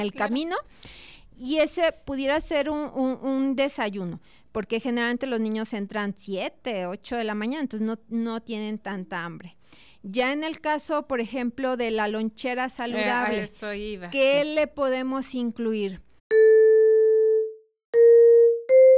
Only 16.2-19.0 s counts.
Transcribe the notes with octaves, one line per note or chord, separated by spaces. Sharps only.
A4
A#4
C5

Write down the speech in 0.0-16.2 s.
el camino y ese pudiera ser un, desayuno, porque generalmente los niños entran 7, 8 de la mañana, entonces no, no tienen tanta hambre. Ya en el caso, por ejemplo, de la lonchera saludable, ¿qué le podemos incluir?